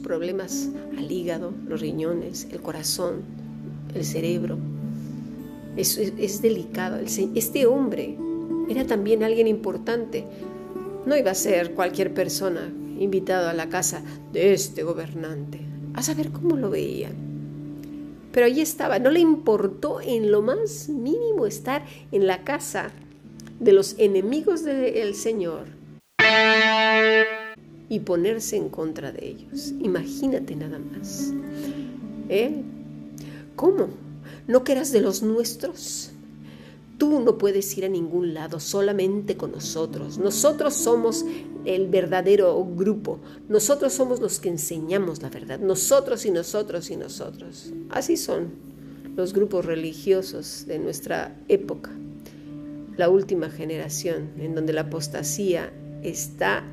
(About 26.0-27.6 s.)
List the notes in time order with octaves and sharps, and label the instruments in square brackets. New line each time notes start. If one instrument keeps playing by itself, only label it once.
[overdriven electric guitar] A4 E5